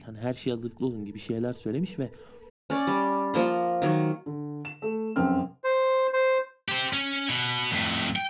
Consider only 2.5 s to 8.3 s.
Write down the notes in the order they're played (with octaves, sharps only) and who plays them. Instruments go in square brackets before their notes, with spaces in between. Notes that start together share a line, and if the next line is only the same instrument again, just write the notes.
[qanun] C#4 D5
G3
F3 A#3 C6
D#3 F#3
[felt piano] D3
E7
A3
F1 F#2 C4 F6
[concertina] C5
C5
[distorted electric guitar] G4 C5
C#4
B2
F2 A2
G5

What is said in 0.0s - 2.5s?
Hani her şey hazırlıklı olun gibi şeyler söylemiş ve